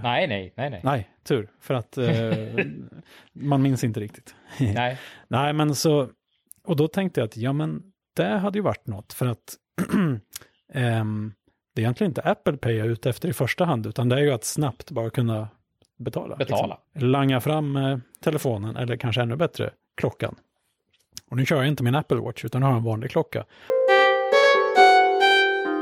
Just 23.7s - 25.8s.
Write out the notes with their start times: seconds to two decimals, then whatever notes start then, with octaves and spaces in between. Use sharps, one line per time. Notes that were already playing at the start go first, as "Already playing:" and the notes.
Already playing: F#4 A#4 C5
23.89 G4
24.32 A4 B4 C#5
24.54 G4 A4
24.76 F4 G4 F#5
25.21 G5
25.65 D#4 F4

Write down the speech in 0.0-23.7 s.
Nej, nej, nej. Nej, nej tur, för att eh, man minns inte riktigt. nej. nej, men så, och då tänkte jag att ja, men det hade ju varit något, för att um, det är egentligen inte Apple Pay jag är ute efter i första hand, utan det är ju att snabbt bara kunna betala. Betala. Liksom. Langa fram eh, telefonen, eller kanske ännu bättre, klockan. Och nu kör jag inte min Apple Watch, utan har en vanlig klocka.